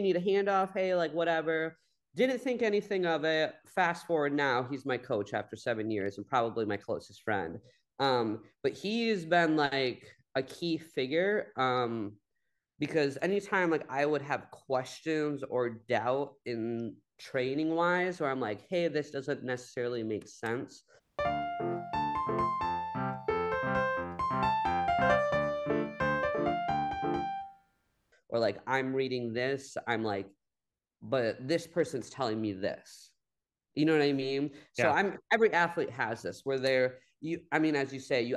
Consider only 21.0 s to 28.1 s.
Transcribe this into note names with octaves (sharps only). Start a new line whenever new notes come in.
D5
D2 F5
C3 F3 A3
D2 A5
C6
C3 F3 A3
C6
F2 A5
C3 G3
F2 A4
C5
C3 G3
C5
F2
C6
C3 G3
A5
F2 G5
F5
C3 G3 C5
D5
D2 D5
D3 F3 A3
D2 C5
D5
D3 F3 A3
F5
D2 G5
G5
D3 F3 A3
G5